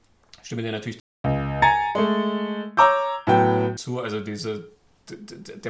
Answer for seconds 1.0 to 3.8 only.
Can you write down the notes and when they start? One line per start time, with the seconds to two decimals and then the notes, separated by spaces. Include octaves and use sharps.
1.24 C#2
1.62 G#5 A#5 G#6 A6 C#7
1.95 G#3 A3
2.77 C#5 A#5 D6 E6 G6
3.27 A2 F#3 B3 G5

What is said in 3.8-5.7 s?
zu. Also diese der